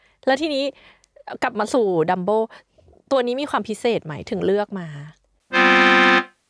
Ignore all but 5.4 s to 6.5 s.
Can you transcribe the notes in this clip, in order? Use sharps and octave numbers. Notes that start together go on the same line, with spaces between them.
G3 B3 C4 F4 C5